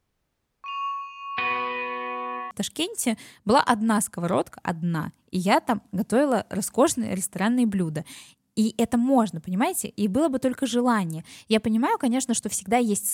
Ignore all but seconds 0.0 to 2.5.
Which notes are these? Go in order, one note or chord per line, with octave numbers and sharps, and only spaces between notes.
C#6 D#7 F7
B3 F#4 B4 G7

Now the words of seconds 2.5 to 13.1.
в Ташкенте была одна сковородка, одна, и я там готовила роскошные ресторанные блюда. И это можно, понимаете? И было бы только желание. Я понимаю, конечно, что всегда есть